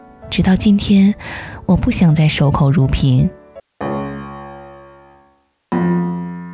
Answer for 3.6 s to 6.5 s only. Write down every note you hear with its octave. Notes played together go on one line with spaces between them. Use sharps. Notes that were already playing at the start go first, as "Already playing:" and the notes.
C#2
F2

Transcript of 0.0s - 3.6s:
直到今天，我不想再守口如瓶，